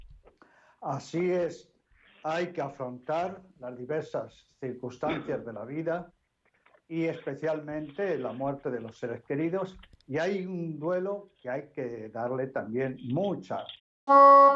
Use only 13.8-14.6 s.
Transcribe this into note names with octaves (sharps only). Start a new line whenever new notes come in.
C#4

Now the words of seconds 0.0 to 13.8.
Así es. Hay que afrontar las diversas circunstancias de la vida y especialmente la muerte de los seres queridos. Y hay un duelo que hay que darle también mucha